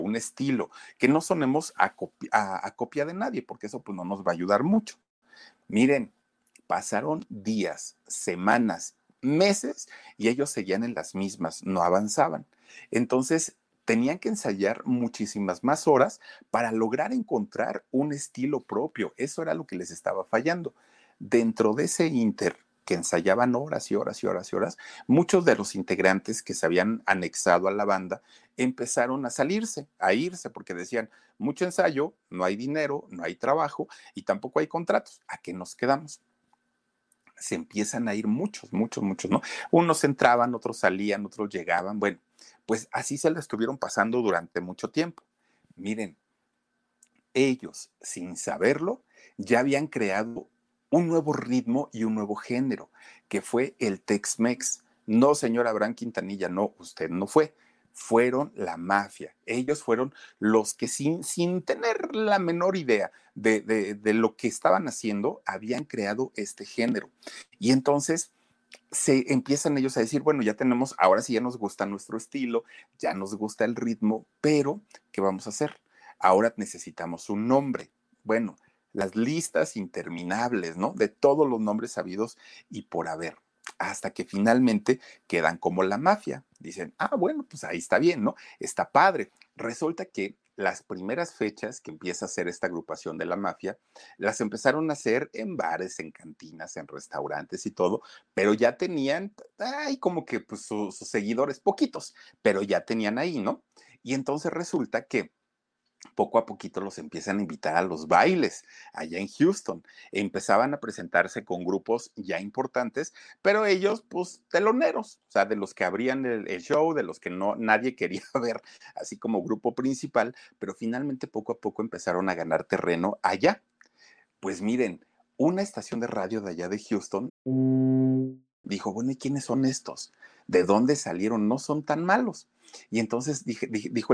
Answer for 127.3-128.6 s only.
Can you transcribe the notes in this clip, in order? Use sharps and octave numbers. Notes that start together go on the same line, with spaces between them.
C3